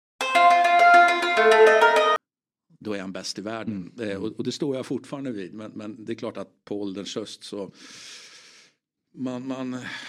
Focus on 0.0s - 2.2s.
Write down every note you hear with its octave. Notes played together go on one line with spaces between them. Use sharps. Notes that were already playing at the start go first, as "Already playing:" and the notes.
C5
F4
F4
F4
F5
F4
F4
F4
A3
A3
D#5
A#4
D#5